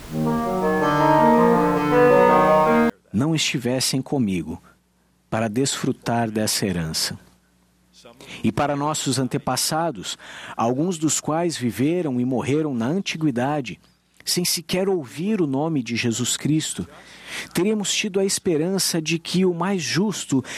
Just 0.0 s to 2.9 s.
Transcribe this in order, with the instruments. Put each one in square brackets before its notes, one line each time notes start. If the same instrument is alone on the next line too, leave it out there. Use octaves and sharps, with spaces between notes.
[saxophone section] D#2
A#3
F#3
D#3
D3
D#4
A#3
F3
D3
D3
B3
F#3
D#3
D#4
A#3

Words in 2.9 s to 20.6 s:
não estivessem comigo para desfrutar dessa herança. E para nossos antepassados, alguns dos quais viveram e morreram na antiguidade, sem sequer ouvir o nome de Jesus Cristo, teríamos tido a esperança de que o mais justo